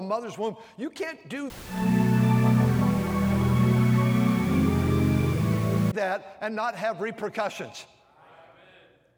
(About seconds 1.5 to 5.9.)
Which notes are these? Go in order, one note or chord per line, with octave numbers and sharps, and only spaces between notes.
B2 F#3 A3 A5
D6
E2 B2 G3 C#6
B2 F#3 A3
D6
F2 C3 D#3 G#3
D6
A2 E3 G3 C#6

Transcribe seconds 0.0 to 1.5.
mother's womb. You can't do